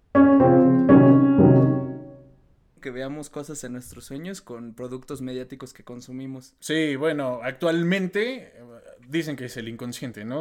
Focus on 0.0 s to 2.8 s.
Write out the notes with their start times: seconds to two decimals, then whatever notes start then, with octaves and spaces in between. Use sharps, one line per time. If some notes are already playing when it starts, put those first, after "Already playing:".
0.15 C#4
0.40 C#3 F3 C4
0.89 C3 D#3 F#3 C#4
1.38 C3 D#3 F#3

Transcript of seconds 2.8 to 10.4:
que veamos cosas en nuestros sueños con productos mediáticos que consumimos. Sí, bueno, actualmente eh, dicen que es el inconsciente, ¿no?